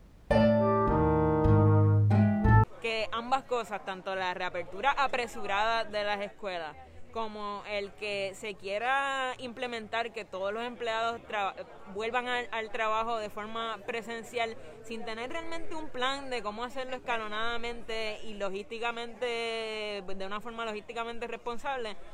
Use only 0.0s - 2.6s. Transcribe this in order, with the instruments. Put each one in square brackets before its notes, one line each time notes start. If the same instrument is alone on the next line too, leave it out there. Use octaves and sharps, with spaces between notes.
[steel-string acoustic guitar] A2 D5 A5 [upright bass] C#4
[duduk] G4
[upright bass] D#2 [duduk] D#3
[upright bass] G#2
[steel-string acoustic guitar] E3 G#3 G4
[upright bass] G#1 A2 [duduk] A4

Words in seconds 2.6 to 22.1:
que ambas cosas, tanto la reapertura apresurada de las escuelas, como el que se quiera implementar que todos los empleados vuelvan al, trabajo de forma presencial sin tener realmente un plan de cómo hacerlo escalonadamente y logísticamente, de una forma logísticamente responsable,